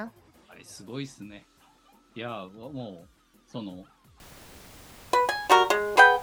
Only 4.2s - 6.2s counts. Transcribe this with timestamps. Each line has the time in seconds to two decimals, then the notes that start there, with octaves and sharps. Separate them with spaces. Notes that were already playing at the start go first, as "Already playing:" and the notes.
5.13 B4
5.29 G#5
5.50 G3 F#4 A#4
5.70 G#3
5.97 G#4 B4 F#5 G5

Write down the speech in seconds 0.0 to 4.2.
ーあれすごいっすね。いやーもう、その、